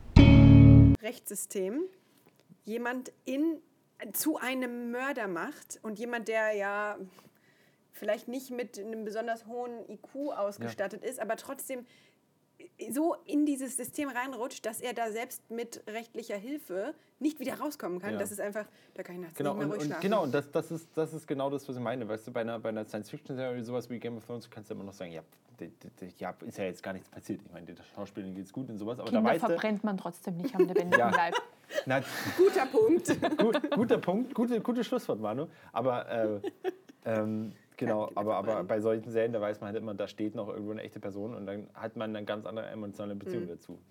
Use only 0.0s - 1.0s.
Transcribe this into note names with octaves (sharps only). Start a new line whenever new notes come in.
D1 C#4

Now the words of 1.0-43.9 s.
Rechtssystem jemand in, zu einem Mörder macht und jemand, der ja vielleicht nicht mit einem besonders hohen IQ ausgestattet ist, aber trotzdem so in dieses System reinrutscht, dass er da selbst mit rechtlicher Hilfe nicht wieder rauskommen kann. Ja. Das ist einfach, da kann ich nachts Genau, nicht mehr und, ruhig und, schlafen. genau, und das, das, ist, das ist genau das, was ich meine. Weißt du, bei einer, bei einer Science-Fiction-Serie, sowas wie Game of Thrones, kannst du immer noch sagen, ja, d- d- d- ja ist ja jetzt gar nichts passiert. Ich meine, der Schauspielerin geht es gut und sowas, aber da Kinder du, verbrennt man trotzdem nicht am lebendigen Ja. Leib. na, Guter Punkt. gut, guter Punkt, gute, gute Schlusswort, Manu. Aber äh, ähm, genau, aber, aber bei solchen Serien, da weiß man halt immer, da steht noch irgendwo eine echte Person und dann hat man eine ganz andere emotionale Beziehung dazu.